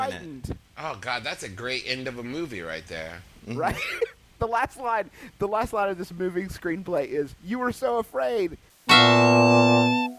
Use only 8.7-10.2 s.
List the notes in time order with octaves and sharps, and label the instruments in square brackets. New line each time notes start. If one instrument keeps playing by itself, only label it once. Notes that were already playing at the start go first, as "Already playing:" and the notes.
[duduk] A#2 [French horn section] B3 [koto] F#4 E5 F5 [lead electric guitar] A5